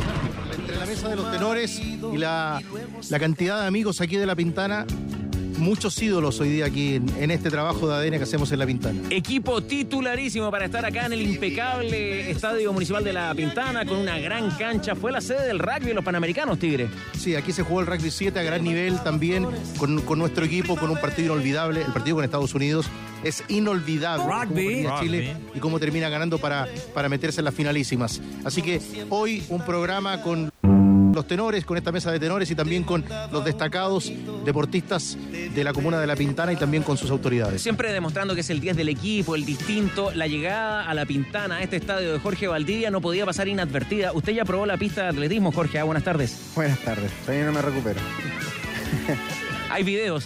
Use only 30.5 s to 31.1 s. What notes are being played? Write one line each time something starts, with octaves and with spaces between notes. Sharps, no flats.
G2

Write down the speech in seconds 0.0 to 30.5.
Entre la mesa de los tenores y la, la cantidad de amigos aquí de La Pintana, muchos ídolos hoy día aquí en, en este trabajo de ADN que hacemos en La Pintana. Equipo titularísimo para estar acá en el impecable Estadio Municipal de La Pintana con una gran cancha. Fue la sede del rugby de los Panamericanos, Tigre. Sí, aquí se jugó el rugby 7 a gran nivel también con, con nuestro equipo, con un partido inolvidable, el partido con Estados Unidos. Es inolvidable Rugby. Chile y cómo termina ganando para, para meterse en las finalísimas. Así que hoy un programa con